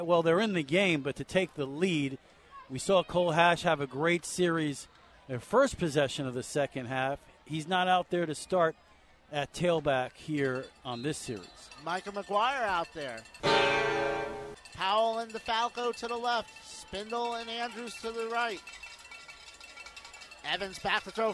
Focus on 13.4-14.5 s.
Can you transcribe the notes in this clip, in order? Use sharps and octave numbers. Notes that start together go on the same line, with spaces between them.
A2 C#3 G3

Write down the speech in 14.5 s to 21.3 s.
Powell and DeFalco to the left. Spindle and Andrews to the right. Evans back to throw.